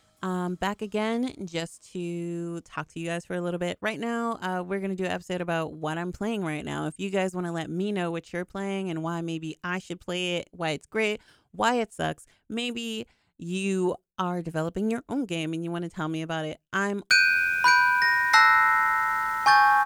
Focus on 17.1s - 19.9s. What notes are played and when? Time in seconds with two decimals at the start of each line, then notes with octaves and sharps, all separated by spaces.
17.11 F#6 G6 D7 D#7
17.64 B5 F#6 G6 D7
18.02 A#6
18.33 A5 E6 F#6 A#6 C7
19.46 G#5 C#6 G6 A6